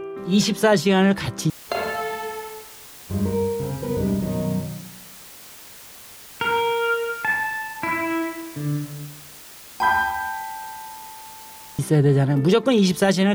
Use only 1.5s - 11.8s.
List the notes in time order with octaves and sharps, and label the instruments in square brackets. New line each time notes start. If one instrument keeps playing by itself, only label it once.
[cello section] A4 [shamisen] F5
[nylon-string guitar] G2 G#3 F4
A#4
C#3 C4
B3 A#4 B4
C3 G3 G#3 D4 D#4
F#2 B2 D#3 F#3 D#4
[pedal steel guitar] A#4
A5
E4
[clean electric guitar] D3
[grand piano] G5 B5 G6 [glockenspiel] A5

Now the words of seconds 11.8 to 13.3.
있어야 되잖아요. 무조건 24시간을